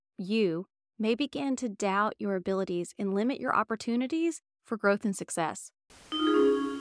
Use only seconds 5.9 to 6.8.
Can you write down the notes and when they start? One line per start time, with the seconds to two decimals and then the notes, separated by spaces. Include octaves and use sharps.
6.12 D#4
6.19 F4
6.27 G#4
6.34 C#4